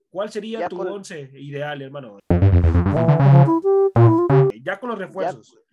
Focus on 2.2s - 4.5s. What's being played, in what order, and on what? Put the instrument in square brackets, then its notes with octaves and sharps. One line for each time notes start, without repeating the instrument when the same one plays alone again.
[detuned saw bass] F2
G2
F2
E2
F2
G2
[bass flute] D3
[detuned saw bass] A#2 [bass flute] E3
[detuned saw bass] D3
[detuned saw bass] C#3 [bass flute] G3
[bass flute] F3
E4
G4
[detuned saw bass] A#2 [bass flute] F4
[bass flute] E4
F4
[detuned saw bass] C#3 [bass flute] G4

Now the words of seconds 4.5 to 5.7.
Ya con los refuerzos.